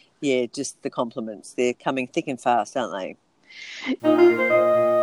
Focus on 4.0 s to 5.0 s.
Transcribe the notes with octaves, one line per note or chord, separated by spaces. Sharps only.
A#2 D#4
F4
A#3
C5
A#2 D#5
A#2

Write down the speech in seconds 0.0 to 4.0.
yeah, just the compliments. They're coming thick and fast, aren't they?